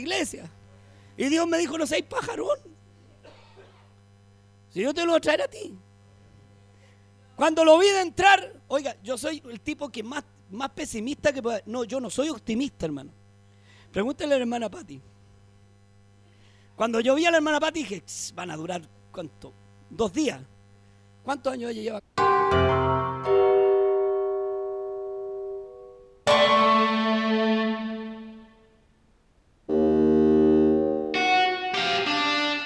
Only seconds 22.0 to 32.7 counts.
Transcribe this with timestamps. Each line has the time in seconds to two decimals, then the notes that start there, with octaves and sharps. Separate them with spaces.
22.18 G4 A#4 F#5 G#5 C6
22.51 F2 C3 D6 F6 F#7
22.69 A#5 C6 C#6 E6
23.24 G4 B4 D#5 F#5 A#5 C#6
26.27 A3 D5 C6 C#6
29.69 D#2
31.15 F#4
31.74 G4 F5
32.07 D4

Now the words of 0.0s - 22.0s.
iglesia. Y Dios me dijo, no seas pajarón. Si yo te lo voy a traer a ti. Cuando lo vi de entrar, oiga, yo soy el tipo que más más pesimista que... No, yo no soy optimista, hermano. Pregúntale a la hermana Patti. Cuando yo vi a la hermana Patti dije, van a durar, ¿cuánto? Dos días. ¿Cuántos años ella lleva?